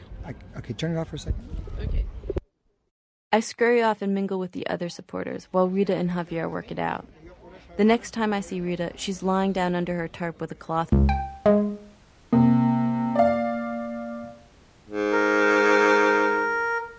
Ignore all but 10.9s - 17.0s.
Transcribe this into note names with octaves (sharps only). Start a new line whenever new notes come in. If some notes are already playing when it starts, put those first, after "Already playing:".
C#2
G5
G#3
C3 A#3
D5 F5
G#2
A#4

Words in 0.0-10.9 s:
I, okay, turn it off for a second. I scurry off and mingle with the other supporters while Rita and Javier work it out. The next time I see Rita, she's lying down under her tarp with a cloth